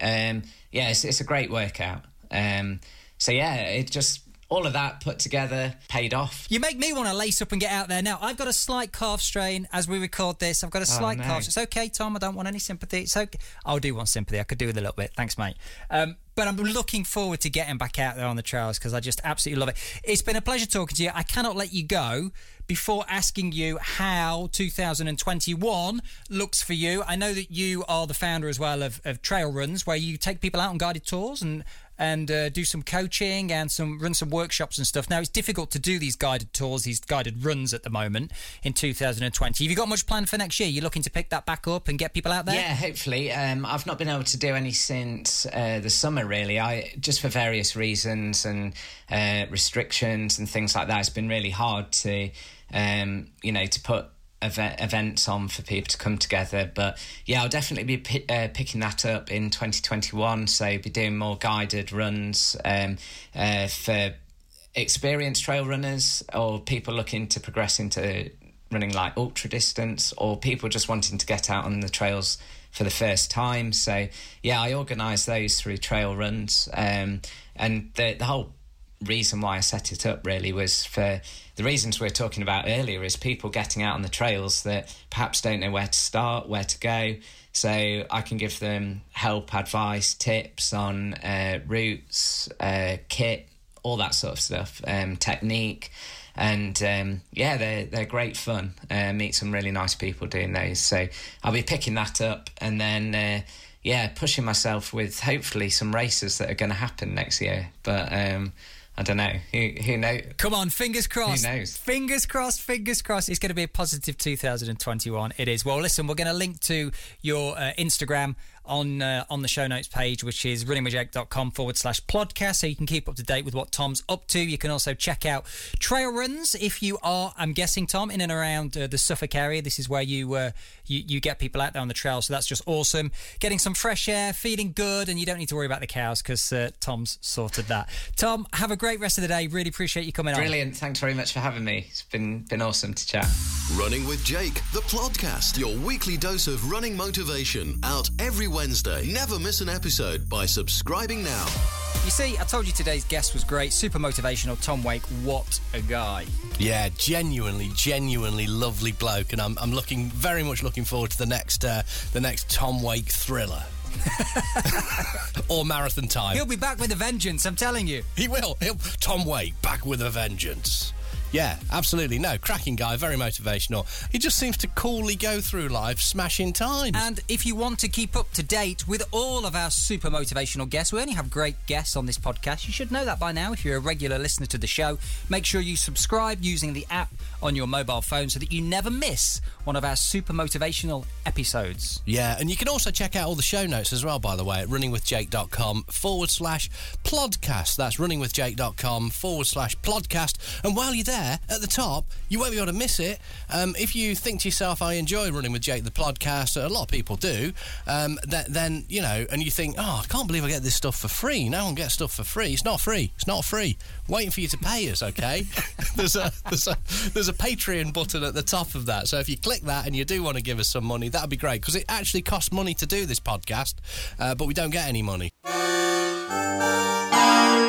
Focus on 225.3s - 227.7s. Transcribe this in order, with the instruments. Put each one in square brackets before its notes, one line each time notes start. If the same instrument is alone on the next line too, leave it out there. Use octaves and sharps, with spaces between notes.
[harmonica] F3 F#4 D5
[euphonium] G2 [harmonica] A4 G5
[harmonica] A#4 D5 [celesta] G#5 G6
[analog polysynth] A#3 G#6 [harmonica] B3 F4 G5 [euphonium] D4 [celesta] G#5 B5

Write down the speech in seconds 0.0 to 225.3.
Um, yeah, it's, it's a great workout. Um, so yeah, it just all of that put together paid off. You make me want to lace up and get out there now. I've got a slight calf strain as we record this. I've got a Oh, slight no. calf. It's okay, Tom. I don't want any sympathy. It's okay. I'll do want sympathy. I could do with a little bit. Thanks, mate. Um, but I'm looking forward to getting back out there on the trails because I just absolutely love it. It's been a pleasure talking to you. I cannot let you go before asking you how 2021 looks for you. I know that you are the founder as well of, of Trail Runs, where you take people out on guided tours and and uh, do some coaching and some run some workshops and stuff. Now it's difficult to do these guided tours, these guided runs at the moment in 2020. Have you got much planned for next year? You're looking to pick that back up and get people out there? Yeah, hopefully. Um, I've not been able to do any since uh, the summer, really. I just for various reasons and uh, restrictions and things like that. It's been really hard to, um, you know, to put event, events on for people to come together. But yeah, I'll definitely be uh, picking that up in 2021. So be doing more guided runs um, uh, for experienced trail runners or people looking to progress into running like ultra distance or people just wanting to get out on the trails for the first time. So yeah, I organise those through trail runs, um, and the the whole reason why I set it up really was for the reasons we are talking about earlier is people getting out on the trails that perhaps don't know where to start, where to go. So I can give them help, advice, tips on uh, routes, uh, kit, all that sort of stuff, um, technique. And um, yeah, they're they're great fun. Uh, meet some really nice people doing those. So I'll be picking that up, and then uh, yeah, pushing myself with hopefully some races that are going to happen next year. But um, I don't know. Who, who knows? Come on, fingers crossed. Who knows? Fingers crossed, fingers crossed. It's going to be a positive 2021. It is. Well, listen, we're going to link to your uh, Instagram on uh, on the show notes page, which is runningwithjake.com forward slash podcast, so you can keep up to date with what Tom's up to. You can also check out trail runs if you are, I'm guessing, Tom, in and around uh, the Suffolk area. This is where you, uh, you you get people out there on the trail, so that's just awesome. Getting some fresh air, feeling good, and you don't need to worry about the cows because uh, Tom's sorted that. Tom, have a great rest of the day. Really appreciate you coming Brilliant. on. Brilliant. Thanks very much for having me. It's been been awesome to chat. Running with Jake, the podcast, your weekly dose of running motivation, out every Wednesday. Never miss an episode by subscribing now. You see, I told you today's guest was great, super motivational. Tom Wake, what a guy! Yeah, genuinely, genuinely lovely bloke, and I'm, I'm looking very much looking forward to the next uh, the next Tom Wake thriller. or marathon time. He'll be back with a vengeance, I'm telling you. He will. He'll, Tom Wake back with a vengeance. Yeah, absolutely. No, cracking guy, very motivational. He just seems to coolly go through life smashing time. And if you want to keep up to date with all of our super motivational guests, we only have great guests on this podcast. You should know that by now if you're a regular listener to the show. Make sure you subscribe using the app on your mobile phone so that you never miss one of our super motivational episodes. Yeah, and you can also check out all the show notes as well, by the way, at runningwithjake.com forward slash podcast. That's runningwithjake.com forward slash podcast. And while you're there, at the top, you won't be able to miss it. Um, if you think to yourself, I enjoy running with Jake the podcast, a lot of people do, um, that, then, you know, and you think, oh, I can't believe I get this stuff for free. No one gets stuff for free. It's not free. It's not free. Waiting for you to pay us, okay? there's, a, there's, a, there's a Patreon button at the top of that. So if you click that and you do want to give us some money, that'd be great because it actually costs money to do this podcast, uh, but we don't get any money.